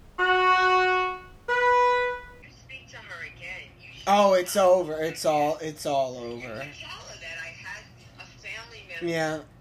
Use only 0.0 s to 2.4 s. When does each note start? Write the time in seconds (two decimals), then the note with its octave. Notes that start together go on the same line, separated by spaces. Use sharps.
0.19 F#4
1.49 B4